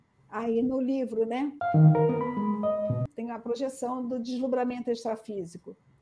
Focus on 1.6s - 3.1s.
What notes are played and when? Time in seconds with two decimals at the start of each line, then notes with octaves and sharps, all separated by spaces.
1.61 F5
1.74 D#3
1.95 A#4
2.09 B3
2.21 B5
2.37 G#3
2.63 D#5
2.90 B2